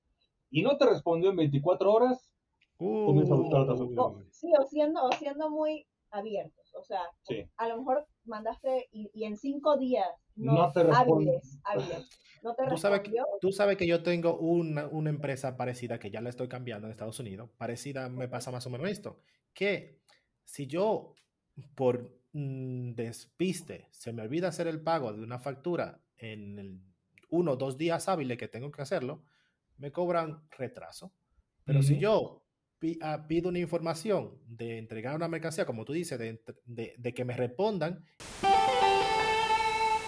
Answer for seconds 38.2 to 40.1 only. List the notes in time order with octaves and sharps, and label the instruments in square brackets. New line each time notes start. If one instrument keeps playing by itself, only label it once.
[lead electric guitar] G4 [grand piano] G5
[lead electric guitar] A4
C5
B4
[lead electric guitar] G4 [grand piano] A5
[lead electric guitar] A4
[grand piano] A5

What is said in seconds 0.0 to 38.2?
y no te respondió en 24 horas, comienza a buscar otras opciones. Sí, o siendo, o siendo muy abiertos. O sea, a lo mejor mandaste y, en cinco días no, te hábiles, no te ¿Tú sabes, que, tú sabes que yo tengo una, una, empresa parecida que ya la estoy cambiando en Estados Unidos. Parecida me pasa más o menos esto. Que si yo por Mm, despiste, se me olvida hacer el pago de una factura en el uno o dos días hábiles que tengo que hacerlo, me cobran retraso. Pero si yo ah, pido una información de entregar una mercancía, como tú dices, de, que me respondan